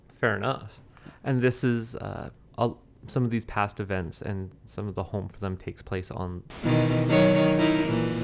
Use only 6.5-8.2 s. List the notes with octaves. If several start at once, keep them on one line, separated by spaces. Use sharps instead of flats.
B2 D#3 E3
D#3 F#3 C#5
D#4 E4 A#4
A#2 E3